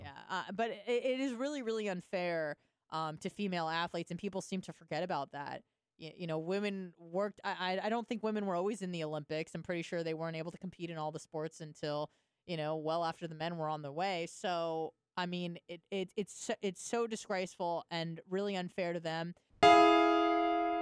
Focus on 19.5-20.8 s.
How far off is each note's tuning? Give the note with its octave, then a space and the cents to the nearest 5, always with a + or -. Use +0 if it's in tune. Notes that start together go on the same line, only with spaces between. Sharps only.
E4 +0 G#4 +0 F5 +0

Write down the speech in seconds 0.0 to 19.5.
yeah. Uh, but it, it is really, really unfair um, to female athletes, and people seem to forget about that. You, know, women worked. I, I don't think women were always in the Olympics. I'm pretty sure they weren't able to compete in all the sports until you know well after the men were on the way. So I mean, it, it it's so- it's so disgraceful and really unfair to them.